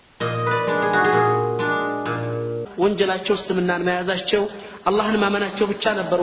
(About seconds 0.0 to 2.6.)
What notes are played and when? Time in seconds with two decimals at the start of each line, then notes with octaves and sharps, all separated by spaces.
0.20 A#2 D#5
0.46 B4 D5
0.67 G#3 D4
0.82 G#4
0.93 F#4
1.04 G#4
1.13 A#2
1.59 G#3 D4
2.05 A#2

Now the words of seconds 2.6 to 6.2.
ወንጀላቸው እስልምናን መያዛቸው አላህን ማመናቸው ብቻ ነበር።